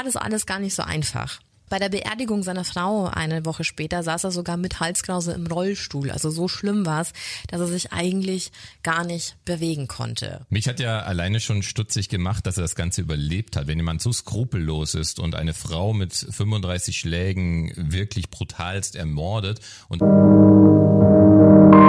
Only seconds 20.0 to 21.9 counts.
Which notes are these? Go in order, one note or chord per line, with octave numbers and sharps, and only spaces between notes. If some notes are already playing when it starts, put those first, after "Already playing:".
Already playing: G#2 D#3 G3
G#2
D#3 G3
G#2
D#3 G3
C6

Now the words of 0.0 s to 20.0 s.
das alles gar nicht so einfach. Bei der Beerdigung seiner Frau eine Woche später saß er sogar mit Halskrause im Rollstuhl. Also so schlimm war es, dass er sich eigentlich gar nicht bewegen konnte. Mich hat ja alleine schon stutzig gemacht, dass er das Ganze überlebt hat. Wenn jemand so skrupellos ist und eine Frau mit 35 Schlägen wirklich brutalst ermordet und